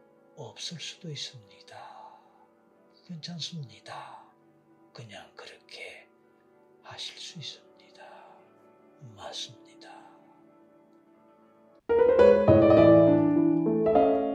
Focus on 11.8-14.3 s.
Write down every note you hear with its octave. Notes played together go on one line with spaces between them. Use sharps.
A#4
B4
C5
G#3 B4 C#5
A2 C#5 D#5
D5
D#5
E3 D5 E5
D4
E3
A3
E5
C#4 D#5 F5